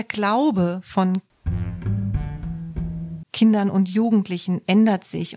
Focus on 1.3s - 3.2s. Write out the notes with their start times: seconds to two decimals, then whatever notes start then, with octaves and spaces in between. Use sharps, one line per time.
1.46 G#1 F2
1.82 G#1 G3
2.14 F2 D3
2.43 E3
2.76 F2 E3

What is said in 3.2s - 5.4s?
Kindern und Jugendlichen ändert sich.